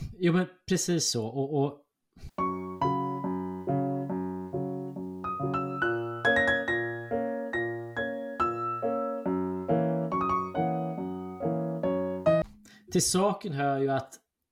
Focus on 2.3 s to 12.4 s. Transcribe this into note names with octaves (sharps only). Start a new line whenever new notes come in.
F#2 C#6
C#3 F#3 B5
F#2
C#3 F#3
F#2
C#3 F#3
F#2
D#6
C#3 F#3
E6
A#2 F#6
A#3 C#4 G#6
A#6
G#6
A#2 A#6
A#3 C#4
A#2 A#6
A#3 C#4 G#6
A#2 E6
A#3 C#4
F#2
E3 A#3 C#4
F#2 C#6
D#6
C#6
E3 A#3 C#4 F#5
F#2
E3 A#3 C#4
F#2 C#5
E3 D#5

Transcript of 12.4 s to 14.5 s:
till saken hör ju att